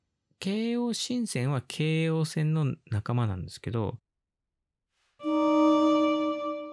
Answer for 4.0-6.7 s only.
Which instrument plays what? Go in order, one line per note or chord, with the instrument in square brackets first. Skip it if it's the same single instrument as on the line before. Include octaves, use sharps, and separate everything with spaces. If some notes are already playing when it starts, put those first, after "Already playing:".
[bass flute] D#4 [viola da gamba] D5